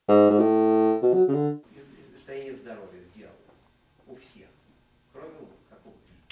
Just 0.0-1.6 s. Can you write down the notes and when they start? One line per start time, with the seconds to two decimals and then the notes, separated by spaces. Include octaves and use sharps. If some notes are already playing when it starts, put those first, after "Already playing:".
0.08 G#2
0.30 G#2
0.39 A2
1.02 B2
1.14 F#3
1.28 C#3
1.34 D3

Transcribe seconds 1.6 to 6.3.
настроение здоровья сделалось у всех, кроме у как